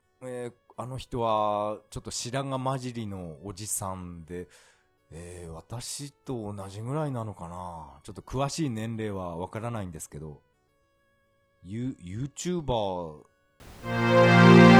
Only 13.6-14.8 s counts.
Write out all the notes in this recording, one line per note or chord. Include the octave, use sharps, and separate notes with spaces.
A#2 F3 A#3 C5
G4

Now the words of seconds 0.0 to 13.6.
あ、えー、あの人は、ちょっと白髪混じりのおじさんで、えー、私と同じぐらいなのかなちょっと詳しい年齢はわからないんですけど、ユ、YouTuber